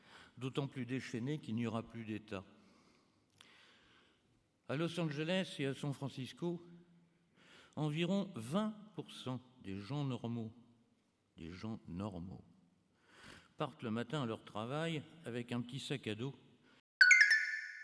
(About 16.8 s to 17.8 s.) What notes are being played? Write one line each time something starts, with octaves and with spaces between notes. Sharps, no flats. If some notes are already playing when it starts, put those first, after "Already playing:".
F#6
C7
G#6
A6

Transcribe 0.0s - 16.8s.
d'autant plus déchaînées qu'il n'y aura plus d'État. À Los Angeles et à San Francisco, environ 20% des gens normaux, des gens normaux, partent le matin à leur travail avec un petit sac à dos